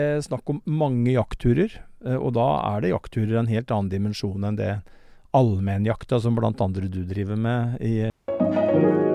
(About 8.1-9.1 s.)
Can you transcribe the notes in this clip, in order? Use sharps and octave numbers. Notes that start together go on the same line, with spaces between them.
C#5
G#2 D#5
D#5
C#5
D#3 F#3 A#4
G#4
F#4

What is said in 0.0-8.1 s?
snakk om mange jaktturer, og da er det jaktturer en helt annen dimensjon enn det allmennjakta som blant andre du driver med i